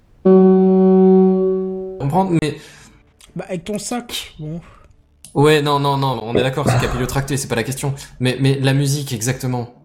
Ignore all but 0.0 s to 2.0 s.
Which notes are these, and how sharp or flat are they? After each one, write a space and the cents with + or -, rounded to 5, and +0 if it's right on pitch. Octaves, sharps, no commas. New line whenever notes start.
F#3 +30